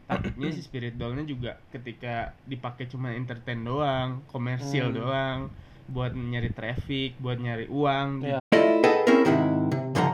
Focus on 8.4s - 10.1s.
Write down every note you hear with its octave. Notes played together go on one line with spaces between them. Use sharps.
A3 E4 F4 A4 D5 D#5
G#4 A4 B4 D#5 F#5 G5
C4 C#4 E4 G#4 A#4
G#2 C3 D#3 E4 F#5
C3
C#2 G2 D3 F3 F#5 A#5